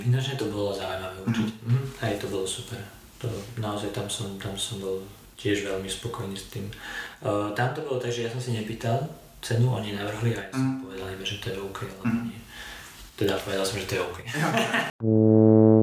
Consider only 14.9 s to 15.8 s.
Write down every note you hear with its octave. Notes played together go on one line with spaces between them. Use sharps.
A2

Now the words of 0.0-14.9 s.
Finančně to bylo zajímavé určitě. Mm. Mm. Hej, to bylo super. To, naozaj tam som, tam som bol tiež veľmi spokojný s tým. Uh, tam to bolo tak, že ja som si nepýtal, cenu oni navrhli a ja som mm. povedal iba, že to je OK, ale mm. nie. Teda povedal som, že to je OK.